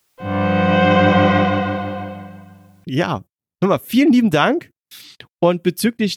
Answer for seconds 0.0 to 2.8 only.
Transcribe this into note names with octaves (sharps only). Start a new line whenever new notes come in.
G2 F3 C5 F#5